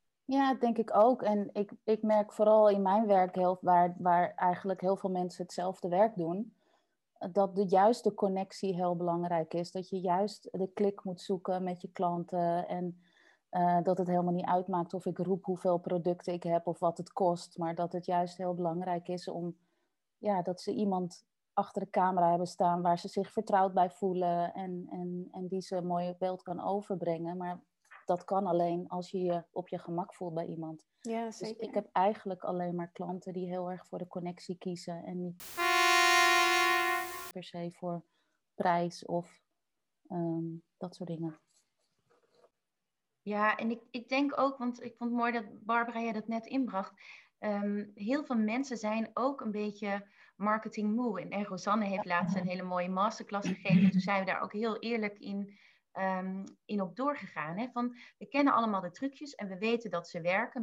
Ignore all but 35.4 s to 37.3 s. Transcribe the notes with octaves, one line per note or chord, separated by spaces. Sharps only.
F4 F#4